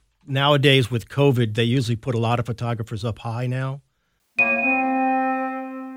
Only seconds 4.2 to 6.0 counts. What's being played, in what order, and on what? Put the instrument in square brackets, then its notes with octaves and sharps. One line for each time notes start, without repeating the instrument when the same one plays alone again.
[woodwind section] A2 A#3 [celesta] D#7
[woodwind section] C4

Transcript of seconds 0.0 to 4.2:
nowadays with COVID, they usually put a lot of photographers up high now,